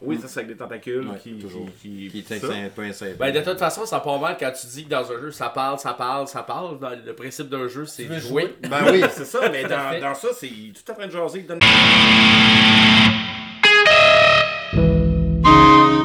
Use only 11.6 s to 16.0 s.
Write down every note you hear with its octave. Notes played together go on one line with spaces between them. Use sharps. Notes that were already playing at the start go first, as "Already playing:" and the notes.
B1 A2
G#4
D#5 E5
G#1 C#2 E3
C#3 D#4 C6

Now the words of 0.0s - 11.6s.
Oui, ça, c'est avec des tentacules Ouais, qui, toujours. qui, Qui qui, est un peu insaisissable. Ben, de toute façon, ça part mal quand tu dis que dans un jeu, ça parle, ça parle, ça parle. Dans le principe d'un jeu, c'est jouer. jouer? Ben oui. C'est ça, mais dans, dans ça, c'est tout en train de jaser, il te donne